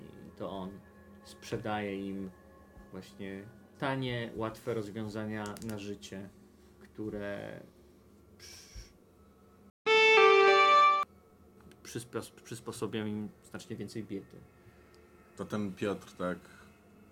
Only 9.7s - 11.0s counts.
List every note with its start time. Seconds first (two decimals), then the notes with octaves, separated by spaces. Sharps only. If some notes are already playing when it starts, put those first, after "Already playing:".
9.87 A4
10.17 G4
10.48 D5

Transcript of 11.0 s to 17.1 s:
przyspos- przysposobią im znacznie więcej biedy. To ten Piotr tak